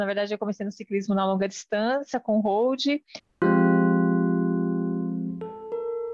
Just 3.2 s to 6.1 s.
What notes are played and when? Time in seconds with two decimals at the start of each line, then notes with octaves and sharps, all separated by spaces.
3.42 F3 G#3 C4 F4 G4 F#6
5.41 A4
5.72 A#4